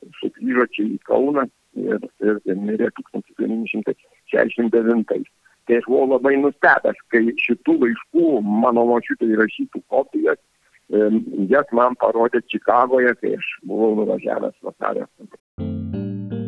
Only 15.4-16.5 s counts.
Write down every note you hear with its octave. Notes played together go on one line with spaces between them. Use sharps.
F#2 D#3 A3 C4
A2 G3 D4
A2 G3 A#3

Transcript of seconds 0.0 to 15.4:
sugrįžo čia į Kauną ir, ir, ir mirė 1969. Tai aš buvau labai nustebęs, kai šitų laiškų mano močiutė įrašytų kopijas, jas man parodė Čikagoje, kai aš buvau nuvažiavęs vasario